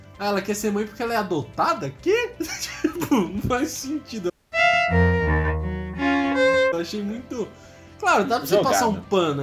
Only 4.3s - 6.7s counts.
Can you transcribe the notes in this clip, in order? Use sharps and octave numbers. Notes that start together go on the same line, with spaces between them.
E5 F5
F2 A#4
D#2
F#3
C#4 F4
C5